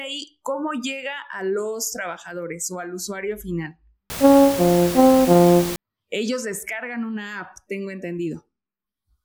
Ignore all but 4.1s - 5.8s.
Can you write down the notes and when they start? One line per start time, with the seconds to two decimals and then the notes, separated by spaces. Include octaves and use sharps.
4.22 C#4
4.59 F3
4.95 C4
5.27 F3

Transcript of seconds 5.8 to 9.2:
Ellos descargan una app, tengo entendido.